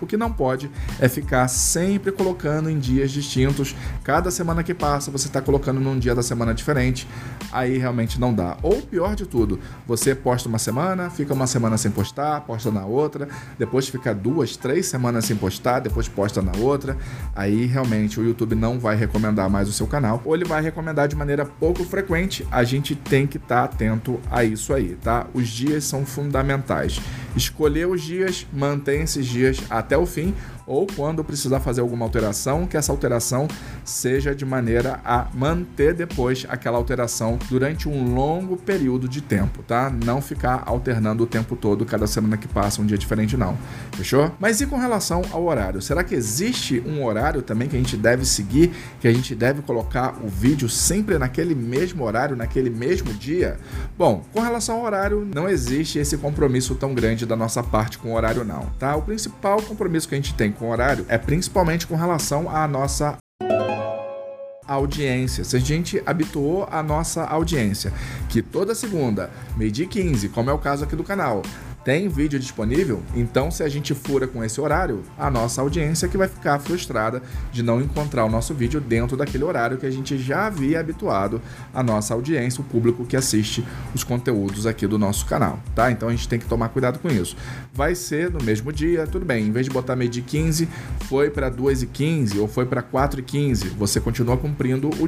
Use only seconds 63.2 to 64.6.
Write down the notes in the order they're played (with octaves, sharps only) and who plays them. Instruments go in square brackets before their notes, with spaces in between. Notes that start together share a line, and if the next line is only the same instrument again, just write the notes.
[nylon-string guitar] F#4
E5
C5
G#5
C#5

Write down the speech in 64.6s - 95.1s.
audiência. Se a gente habituou a nossa audiência que toda segunda, meio-dia 15, como é o caso aqui do canal, tem vídeo disponível, então se a gente fura com esse horário, a nossa audiência que vai ficar frustrada de não encontrar o nosso vídeo dentro daquele horário que a gente já havia habituado a nossa audiência, o público que assiste os conteúdos aqui do nosso canal, tá? Então a gente tem que tomar cuidado com isso. Vai ser no mesmo dia, tudo bem, em vez de botar meio de 15, foi para 2 e 15 ou foi para 4 e 15, você continua cumprindo o